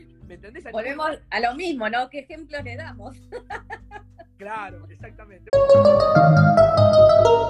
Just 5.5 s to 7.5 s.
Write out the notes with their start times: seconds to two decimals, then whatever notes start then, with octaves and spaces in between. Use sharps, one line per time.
5.53 G#1 C#5
5.69 C#5
5.75 G#2
5.85 D5
5.95 G#1
6.00 D#5
6.15 D#3 F5
6.36 G#2 F5
6.57 G#1 E5
6.77 G#2 D#5
6.93 G#1 D#5
7.09 E5
7.19 G#1
7.25 A#4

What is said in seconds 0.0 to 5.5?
¿Me entendés? Volvemos a lo mismo, ¿no? ¿Qué ejemplos le damos? Claro, exactamente.